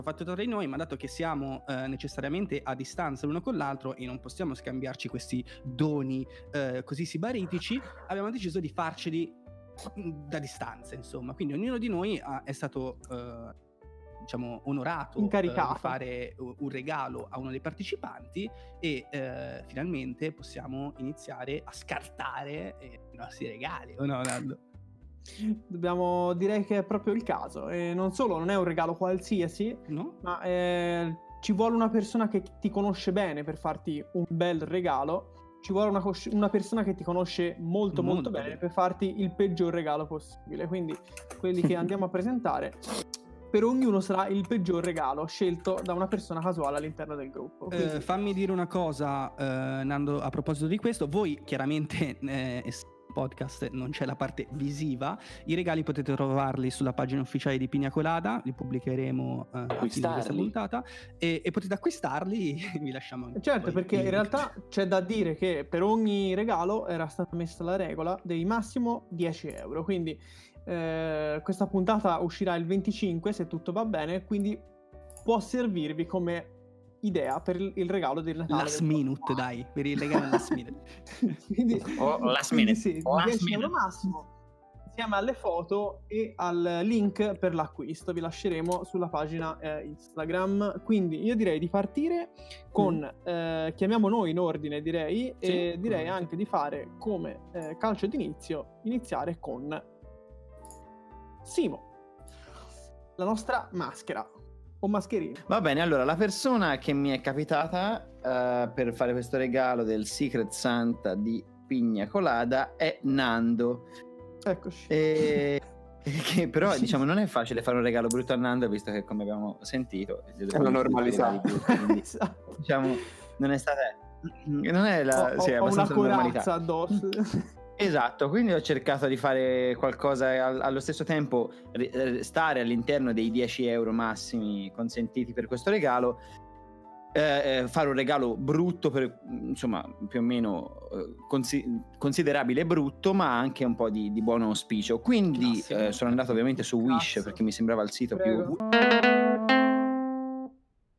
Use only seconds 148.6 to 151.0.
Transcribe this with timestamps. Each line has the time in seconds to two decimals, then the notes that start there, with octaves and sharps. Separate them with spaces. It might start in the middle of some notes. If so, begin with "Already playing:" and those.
Already playing: A3
148.73 A#3
148.82 B3
148.91 A#3
149.03 B3
149.49 C4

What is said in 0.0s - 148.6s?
fatto tra di noi, ma dato che siamo eh, necessariamente a distanza l'uno con l'altro e non possiamo scambiarci questi doni eh, così sibaritici, abbiamo deciso di farceli mm, da distanza, insomma. Quindi ognuno di noi ha- è stato. eh, Diciamo, onorato eh, Incaricato. di fare un regalo a uno dei partecipanti e eh, finalmente possiamo iniziare a scartare eh, i nostri regali, o no, Nando? Dobbiamo direi che è proprio il caso. E non solo, non è un regalo qualsiasi, No? ma eh, ci vuole una persona che ti conosce bene per farti un bel regalo. Ci vuole una, cosci- una persona che ti conosce molto molto, Molto bene bene. per farti il peggior regalo possibile. Quindi quelli che andiamo a presentare, per ognuno sarà il peggior regalo scelto da una persona casuale all'interno del gruppo. Eh, Quindi- fammi dire una cosa, eh, Nando, a proposito di questo. Voi chiaramente, eh, podcast, non c'è la parte visiva. I regali potete trovarli sulla pagina ufficiale di Pigna Colada, li pubblicheremo eh, a fine di questa puntata. E, e potete acquistarli, vi lasciamo anche Certo, perché in realtà c'è da dire che per ogni regalo era stata messa la regola dei massimo 10 euro. Quindi eh, questa puntata uscirà il 25 se tutto va bene, quindi può servirvi come idea per il regalo del Natale. Last del minute, dai, per il regalo last minute. quindi, O last minute. sì, O last 10 euro minute. massimo insieme alle foto e al link per l'acquisto vi lasceremo sulla pagina eh, Instagram quindi io direi di partire con eh, chiamiamo noi in ordine direi e Sì. direi anche di fare come eh, calcio d'inizio iniziare con Simo la nostra maschera o mascherina Va bene, allora la persona che mi è capitata eh, per fare questo regalo del Secret Santa di Pigna Colada è Nando. eccoci E... Che però diciamo non è facile fare un regalo brutto a Nando visto che come abbiamo sentito È una normalità. quindi, Esatto. diciamo non è stata non è la ho, sì, è ho- una corazza addosso Esatto, quindi ho cercato di fare qualcosa al- allo stesso tempo, eh, stare all'interno dei 10 euro massimi consentiti per questo regalo, eh, eh, fare un regalo brutto, per, insomma più o meno eh, consi- considerabile brutto, ma anche un po' di, di buon auspicio. Quindi eh, sono andato ovviamente su Wish Cazzo. perché mi sembrava il sito Prego.